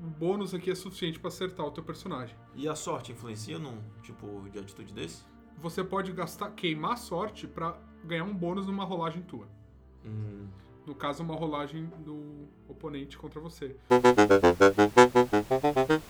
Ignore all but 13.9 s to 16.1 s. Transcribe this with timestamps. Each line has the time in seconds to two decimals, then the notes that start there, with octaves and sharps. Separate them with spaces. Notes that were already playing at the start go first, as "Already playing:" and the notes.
13.91 B2
14.04 B2
14.17 G#2
14.30 G2
14.43 F2
14.61 G2
14.78 G#2
14.97 B2
15.15 B2
15.32 G#2
15.50 C3
15.63 D3
15.76 C3
15.89 D#3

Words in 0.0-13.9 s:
bônus aqui é suficiente pra acertar o teu personagem. E a sorte influencia num tipo de atitude desse? Você pode gastar queimar sorte pra ganhar um bônus numa rolagem tua. Hum, No caso, uma rolagem do oponente contra você.